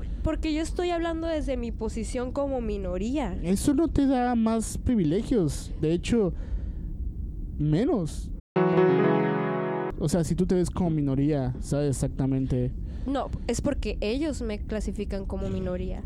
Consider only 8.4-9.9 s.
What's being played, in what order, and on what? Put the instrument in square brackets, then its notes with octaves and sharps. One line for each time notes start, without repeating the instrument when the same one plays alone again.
[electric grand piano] E3 F#3 F#4
E3 F#3 F#4
C#3
G#3 G#4
E3